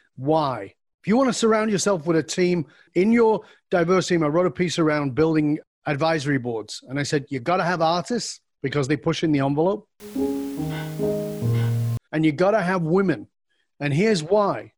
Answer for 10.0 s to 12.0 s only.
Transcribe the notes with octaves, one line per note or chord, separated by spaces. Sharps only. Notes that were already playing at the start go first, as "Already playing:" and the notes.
Already playing: G#3
C#4 G#4
D#3
G#3 D#4
A#2